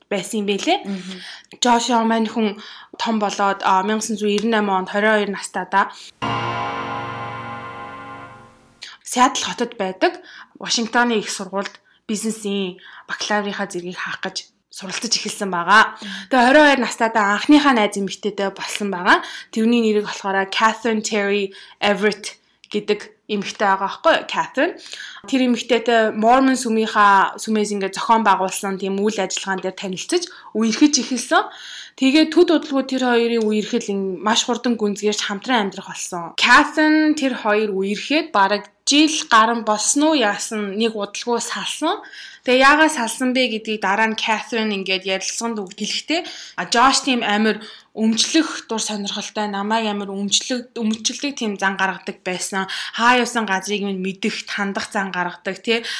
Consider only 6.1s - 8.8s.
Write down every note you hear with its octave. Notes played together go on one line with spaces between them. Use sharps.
F#1 C#2 A#2 A#3 B5 F7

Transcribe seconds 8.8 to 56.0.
Сиэтл хотод байдаг Вашингтоны их сургуульд бизнесийн бакалаврынхаа зэргийг хаах гэж суралцаж эхэлсэн байгаа. Тэгээ 22 настайдаа анхныхаа найз эмэгтэйтэй болсон байгаа. Тэрний нэрийг болохоор Catherine Terry Everett гэдэг эмэгтэй байгаа байхгүй Catherine. Тэр эмэгтэйтэй Mormon сүмийнхаа сүмээс ингээд зохион байгуулсан тийм үйл ажиллагаан дээр танилцж үерхэж эхэлсэн. Тэгээ төд удалгүй тэр хоёрын үерхэл маш хурдан гүнзгийрч хамтран амьдрах болсон. Catherine тэр хоёр үерхэд бараг жил гарan болсон уу яасан нэг удалгүй салсан. Тэгээ яагаад салсан бэ гэдгийг дараа нь Catherine ингээд ярилцсанд өгдөлхтэй. А Josh тийм амар өмчлөх дур сонирхолтой намайг амар өмчлөг өмчлөг тийм зан гаргадаг байсан. Хаа явсан газрыг минь мэдэх, тандах зан гаргадаг тий.